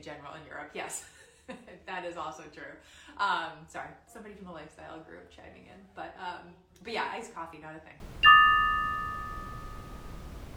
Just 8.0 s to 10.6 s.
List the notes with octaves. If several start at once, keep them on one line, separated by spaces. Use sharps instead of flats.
D6 D#6 A6 F7